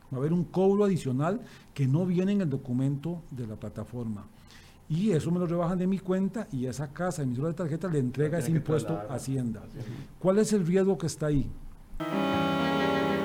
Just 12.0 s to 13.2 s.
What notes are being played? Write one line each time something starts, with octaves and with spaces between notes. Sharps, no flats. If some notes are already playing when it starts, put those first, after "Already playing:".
Already playing: D#3 E3 D#4 E4
G2 G3 C#4
E2 E3
A#3
G#3
G2 G3
E3
G3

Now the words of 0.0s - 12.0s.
Va a haber un cobro adicional que no viene en el documento de la plataforma. Y eso me lo rebajan de mi cuenta y esa casa emisora de tarjeta le entrega ese impuesto a Hacienda. ¿Cuál es el riesgo que está ahí?